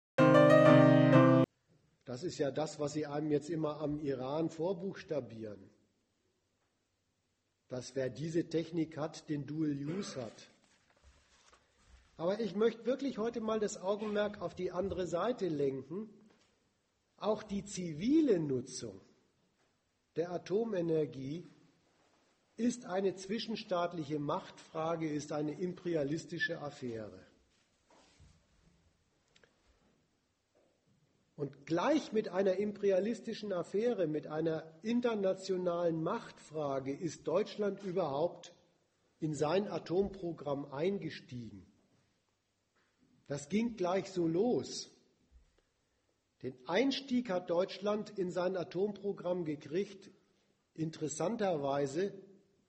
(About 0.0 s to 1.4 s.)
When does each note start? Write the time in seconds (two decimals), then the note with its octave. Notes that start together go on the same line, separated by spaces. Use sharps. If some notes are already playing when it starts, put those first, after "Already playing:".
0.18 C3 D#3 C5
0.34 D5
0.50 D#5
0.65 C3 D#3 D5
1.12 C3 E3 C5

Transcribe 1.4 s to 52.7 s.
Das ist ja das, was Sie einem jetzt immer am Iran vorbuchstabieren. Dass wer diese Technik hat, den Dual Use hat. Aber ich möchte wirklich heute mal das Augenmerk auf die andere Seite lenken. Auch die zivile Nutzung der Atomenergie ist eine zwischenstaatliche Machtfrage, ist eine imperialistische Affäre. Und gleich mit einer imperialistischen Affäre, mit einer internationalen Machtfrage ist Deutschland überhaupt in sein Atomprogramm eingestiegen. Das ging gleich so los. Den Einstieg hat Deutschland in sein Atomprogramm gekriegt, interessanterweise